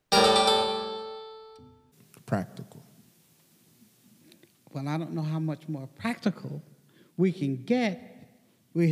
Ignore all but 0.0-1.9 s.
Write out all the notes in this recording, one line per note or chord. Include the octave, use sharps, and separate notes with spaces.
A2 G3 A#4
A4
G4
A4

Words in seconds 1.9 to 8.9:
practical? Well, I don't know how much more practical we can get. We